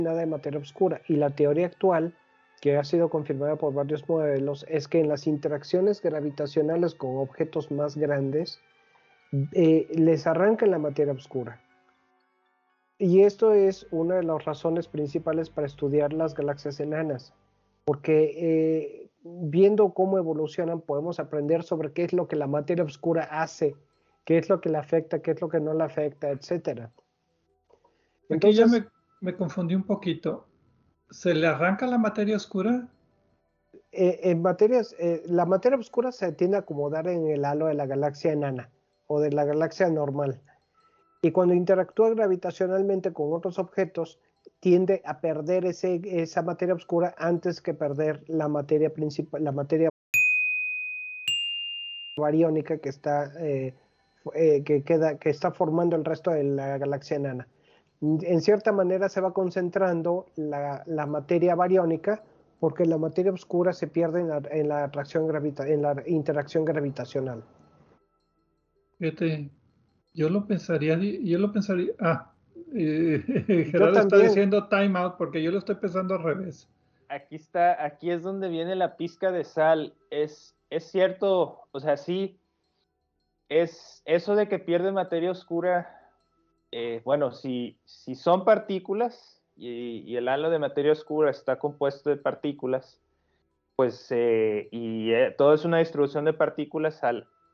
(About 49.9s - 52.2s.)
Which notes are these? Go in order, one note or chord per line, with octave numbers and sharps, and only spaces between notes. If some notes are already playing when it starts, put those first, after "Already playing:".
D#7
F7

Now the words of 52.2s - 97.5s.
bariónica que está, eh, eh, que, queda, que está formando el resto de la galaxia enana. En cierta manera se va concentrando la, la materia bariónica porque la materia oscura se pierde en la, en la, atracción gravita, en la interacción gravitacional. Fíjate, yo lo pensaría, yo lo pensaría, ah, Gerardo está diciendo time out porque yo lo estoy pensando al revés. Aquí está, aquí es donde viene la pizca de sal. Es, es cierto, o sea, sí, es eso de que pierde materia oscura. Eh, bueno, si, si son partículas y, el halo de materia oscura está compuesto de partículas, pues, eh, y eh, todo es una distribución de partículas al,